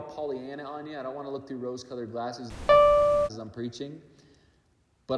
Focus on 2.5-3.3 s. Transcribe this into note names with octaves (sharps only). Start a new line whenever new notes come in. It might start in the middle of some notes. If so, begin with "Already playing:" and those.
D5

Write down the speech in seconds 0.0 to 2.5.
Pollyanna on you. I don't want to look through rose colored glasses